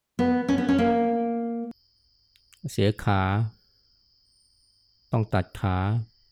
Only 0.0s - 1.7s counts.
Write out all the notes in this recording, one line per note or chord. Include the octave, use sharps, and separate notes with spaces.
B3
C#4
B3
C#4
A#3